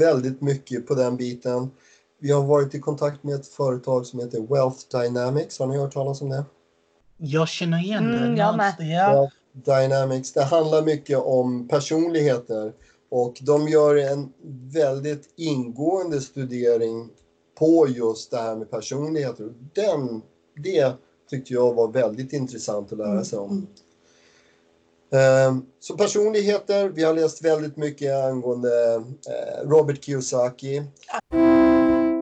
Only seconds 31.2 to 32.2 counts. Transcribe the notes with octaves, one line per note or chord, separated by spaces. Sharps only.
C4 E4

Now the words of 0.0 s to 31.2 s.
väldigt mycket på den biten. Vi har varit i kontakt med ett företag som heter Wealth Dynamics. Har ni hört talas om det? Jag känner igen Mm, det. jag med. Wealth Dynamics. Det handlar mycket om personligheter och de gör en väldigt ingående studering på just det här med personligheter. Den, det tyckte jag var väldigt intressant att lära sig om. Mm. Ehm, Så personligheter, vi har läst väldigt mycket angående eh, Robert Kiyosaki,